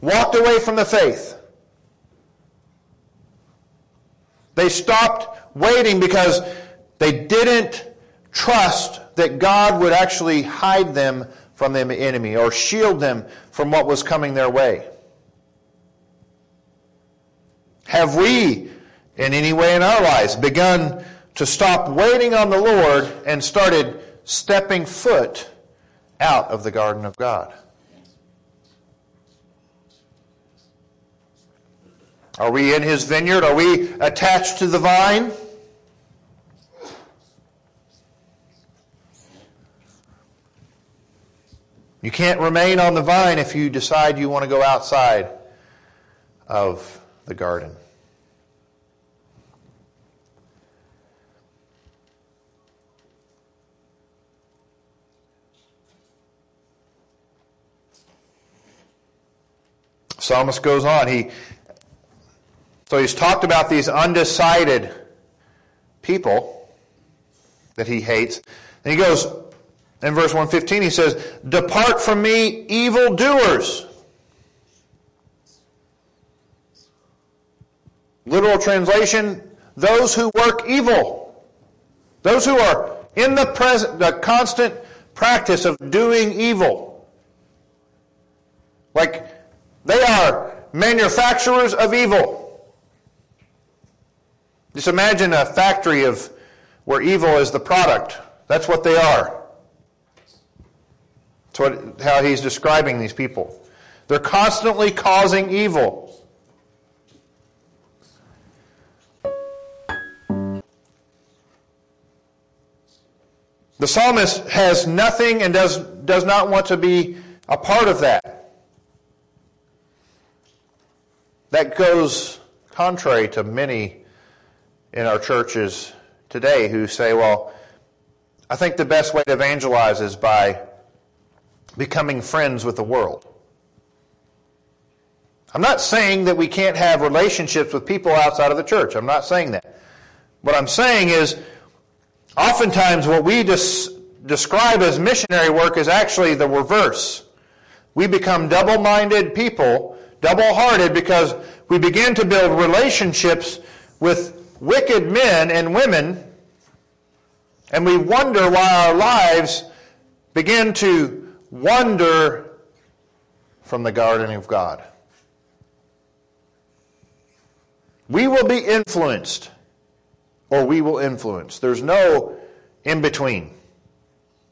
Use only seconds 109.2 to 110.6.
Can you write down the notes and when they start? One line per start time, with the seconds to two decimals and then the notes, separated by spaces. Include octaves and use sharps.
109.25 C#5
109.89 G#6
110.30 G2